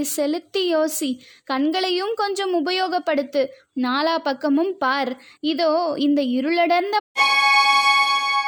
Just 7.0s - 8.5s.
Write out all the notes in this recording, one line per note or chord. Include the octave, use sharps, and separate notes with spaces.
G#5 C#6